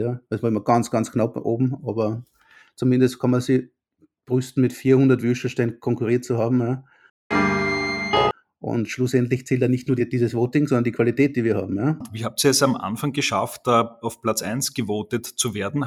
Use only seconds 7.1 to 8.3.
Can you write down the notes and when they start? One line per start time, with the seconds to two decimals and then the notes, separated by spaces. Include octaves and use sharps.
7.31 D2 G2 G3 A#3 G#4 C7
8.13 F#1 B1 A2 G#4 A4 A5